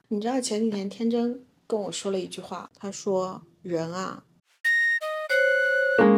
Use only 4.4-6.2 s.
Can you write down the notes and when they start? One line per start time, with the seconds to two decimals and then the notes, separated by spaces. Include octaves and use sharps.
4.64 A#6
5.01 D#5
5.30 C5 C#5 F#6
5.98 G#3 A#3 C#4